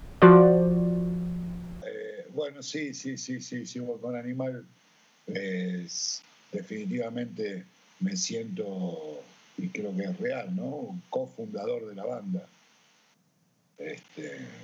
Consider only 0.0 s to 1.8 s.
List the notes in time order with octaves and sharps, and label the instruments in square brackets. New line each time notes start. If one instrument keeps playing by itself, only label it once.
[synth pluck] F3 F#4 C5 D5